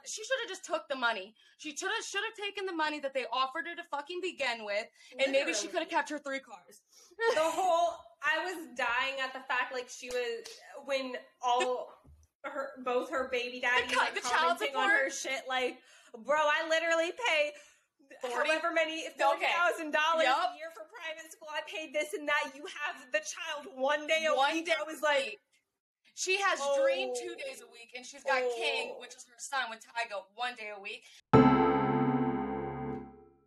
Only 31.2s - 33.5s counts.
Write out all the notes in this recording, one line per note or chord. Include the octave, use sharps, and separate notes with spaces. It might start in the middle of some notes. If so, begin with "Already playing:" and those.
C#2 B3 C4 A4 E6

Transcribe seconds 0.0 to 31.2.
she should have just took the money. She should have should have taken the money that they offered her to fucking begin with, and maybe she could have kept her three cars. the whole I was dying at the fact like she was when all her both her baby daddies The are the child commenting on support? her shit like bro I literally pay 40? however many forty thousand dollars a year for private school I paid this and that you have the child one day a One week day I was like She has Oh. Dream two days a week, and she's got Oh. King, which is her son, with Tyga one day a week.